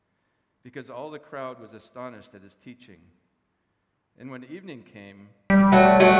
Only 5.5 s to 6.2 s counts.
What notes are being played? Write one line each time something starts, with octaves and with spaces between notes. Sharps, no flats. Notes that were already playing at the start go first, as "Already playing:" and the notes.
Already playing: G3
F#3 A3
F#3 A3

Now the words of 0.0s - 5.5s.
because all the crowd was astonished at his teaching. And when evening came,